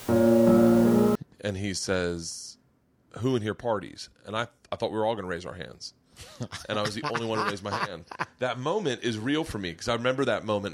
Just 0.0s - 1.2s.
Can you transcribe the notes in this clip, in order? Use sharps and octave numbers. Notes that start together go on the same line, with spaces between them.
A#2 C#5
A#1
G#3 A#4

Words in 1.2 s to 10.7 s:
and he says who in here parties and I I thought we were all going to raise our hands and I was the only one to raise my hand. That moment is real for me because I remember that moment.